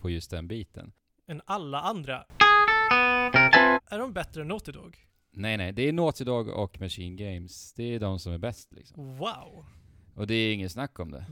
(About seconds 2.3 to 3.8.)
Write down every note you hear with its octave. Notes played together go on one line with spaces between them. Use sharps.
G#4
A4
B3
C3 A#4
C4 F4 B4 E5 G#5 A5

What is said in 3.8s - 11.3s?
Är de bättre än Naughty Dog? Nej nej, det är Naughty Dog och Machine Games. Det är de som är bäst liksom. Wow! Och det är ingen snack om det.